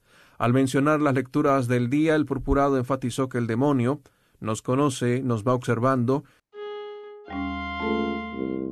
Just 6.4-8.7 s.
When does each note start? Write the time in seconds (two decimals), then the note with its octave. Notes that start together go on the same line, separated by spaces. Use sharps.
6.55 G#4
7.28 D#2 G3 C#4 F5 C6
7.80 C#2 A3 A4
8.34 C2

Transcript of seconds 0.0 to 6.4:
Al mencionar las lecturas del día, el purpurado enfatizó que el demonio nos conoce, nos va observando,